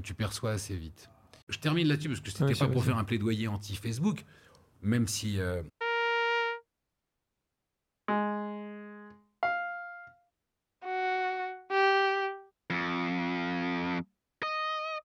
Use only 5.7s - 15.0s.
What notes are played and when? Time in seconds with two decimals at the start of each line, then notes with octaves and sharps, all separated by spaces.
5.82 A#4
8.08 G#3
9.43 F5
10.84 F#4
11.71 G4
12.70 F2
14.43 D#5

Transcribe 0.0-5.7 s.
tu perçois assez vite. Je termine là-dessus parce que c'était oui, pas pour faire un plaidoyer anti-Facebook, même si euh,